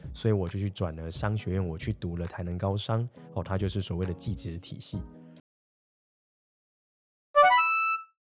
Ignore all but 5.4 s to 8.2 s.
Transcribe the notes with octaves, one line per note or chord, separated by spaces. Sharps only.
D5
F#5
B5
E6